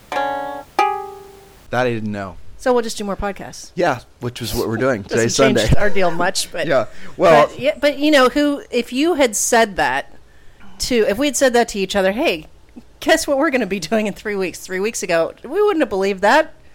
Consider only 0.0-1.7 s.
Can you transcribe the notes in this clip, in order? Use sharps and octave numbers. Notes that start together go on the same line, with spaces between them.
D3 C#4
G4 G#4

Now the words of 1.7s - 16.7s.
That I didn't know. So we'll just do more podcasts. Yeah, which is what we're doing today's Sunday. our deal much, but yeah. Well, but, yeah, but you know who? If you had said that to, if we had said that to each other, hey, guess what we're going to be doing in three weeks? Three weeks ago, we wouldn't have believed that.